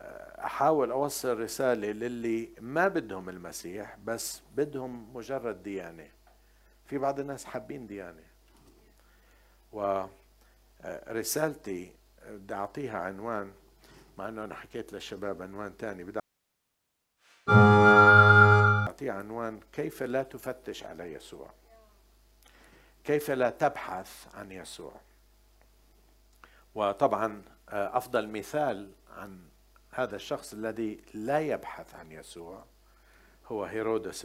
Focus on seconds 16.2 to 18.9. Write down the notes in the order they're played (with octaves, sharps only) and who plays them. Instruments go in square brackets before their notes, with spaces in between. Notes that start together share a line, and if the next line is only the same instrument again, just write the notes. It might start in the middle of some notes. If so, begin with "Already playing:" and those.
[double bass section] G#2 [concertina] G#4 D6 [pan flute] F6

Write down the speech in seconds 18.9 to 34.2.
اعطيها عنوان كيف لا تفتش على يسوع؟ كيف لا تبحث عن يسوع؟ وطبعا آه، أفضل مثال عن هذا الشخص الذي لا يبحث عن يسوع هو هيرودس